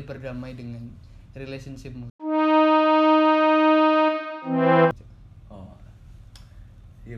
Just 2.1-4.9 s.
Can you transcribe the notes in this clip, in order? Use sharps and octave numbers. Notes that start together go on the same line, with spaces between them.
D#4
E3 C4